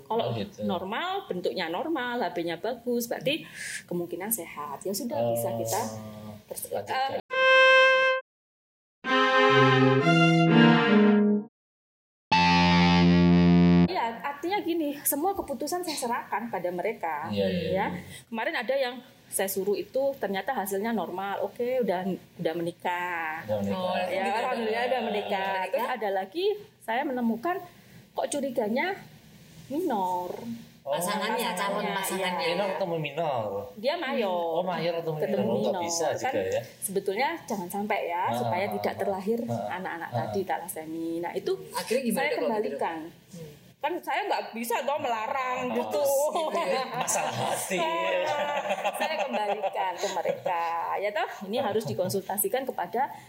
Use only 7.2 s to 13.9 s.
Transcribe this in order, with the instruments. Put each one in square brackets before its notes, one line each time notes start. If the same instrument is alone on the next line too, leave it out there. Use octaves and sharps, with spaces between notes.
[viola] C5
[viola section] C4 G#4
[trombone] C3
[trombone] E3 [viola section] F5
[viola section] D3 A#3
[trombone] G#3
[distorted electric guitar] F2 A5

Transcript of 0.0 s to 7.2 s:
Kalau Oh, gitu. normal, bentuknya normal, HB-nya bagus, berarti kemungkinan sehat. Ya sudah bisa kita Oh, Pers- lanjutkan.